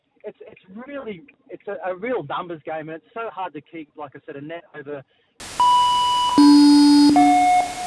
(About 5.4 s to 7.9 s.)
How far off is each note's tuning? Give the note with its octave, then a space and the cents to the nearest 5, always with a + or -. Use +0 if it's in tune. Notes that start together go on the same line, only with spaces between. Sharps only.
B5 -5
D4 -20
F#5 -35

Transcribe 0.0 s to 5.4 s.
it's it's really it's a, a real numbers game, and it's so hard to keep, like I said, a net over